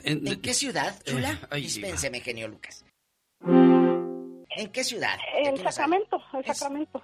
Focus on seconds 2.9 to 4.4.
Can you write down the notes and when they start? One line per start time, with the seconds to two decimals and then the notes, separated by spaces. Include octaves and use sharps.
3.46 F3 C4 G4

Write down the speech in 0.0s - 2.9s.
en- ¿En qué ciudad, Chula? Eh, ay, Dispénseme, genio Lucas.